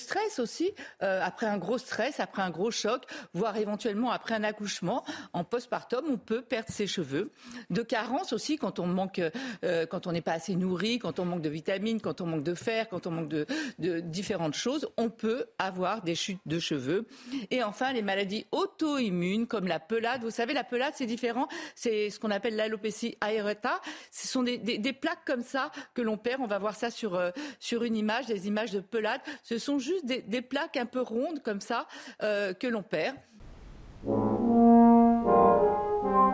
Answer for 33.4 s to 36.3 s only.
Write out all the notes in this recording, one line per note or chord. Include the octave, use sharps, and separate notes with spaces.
C#2 A2
A#3
A1 F2 G3 G#3 F4 A#4
G#4
G3 C4 C5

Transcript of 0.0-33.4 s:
stress aussi, euh, après un gros stress, après un gros choc, voire éventuellement après un accouchement, en postpartum, on peut perdre ses cheveux. De carence aussi, quand on manque, euh, quand on n'est pas assez nourri, quand on manque de vitamines, quand on manque de fer, quand on manque de, de différentes choses, on peut avoir des chutes de cheveux. Et enfin, les maladies auto-immunes comme la pelade. Vous savez, la pelade, c'est différent. C'est ce qu'on appelle l'alopécie aerata. Ce sont des, plaques comme ça que l'on perd. On va voir ça sur, euh, sur une image, des images de pelade. Ce sont juste des, plaques un peu rondes comme ça euh, que l'on perd.